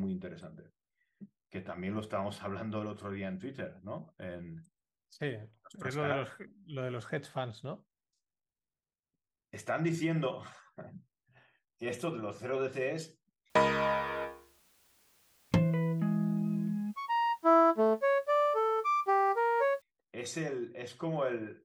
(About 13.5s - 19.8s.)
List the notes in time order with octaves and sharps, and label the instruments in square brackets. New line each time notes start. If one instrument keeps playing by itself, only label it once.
[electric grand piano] C#2 A#4 D#5 B5
[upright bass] E3 [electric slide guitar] C5
[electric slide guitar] B4
G#3
[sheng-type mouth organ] C#6
A#5
E4
A3
C#5
D5
A4
D6
G4
A#4
C#5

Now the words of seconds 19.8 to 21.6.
es, el, es como el,